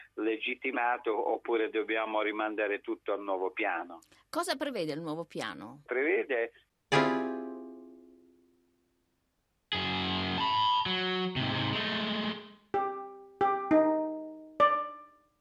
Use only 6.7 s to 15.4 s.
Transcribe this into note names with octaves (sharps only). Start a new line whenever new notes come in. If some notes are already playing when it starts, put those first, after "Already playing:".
C4 E4 F4 G4 G#4 D5
F#2 G#4
A5 B5
F#3
G#2 C3
G#2 C3
G#3 A3
G4
G4
D#4
D5